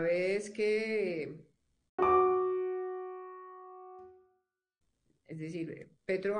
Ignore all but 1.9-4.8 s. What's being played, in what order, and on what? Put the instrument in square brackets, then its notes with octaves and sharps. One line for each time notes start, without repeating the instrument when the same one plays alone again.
[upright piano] F#4 D6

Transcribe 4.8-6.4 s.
es decir, Petro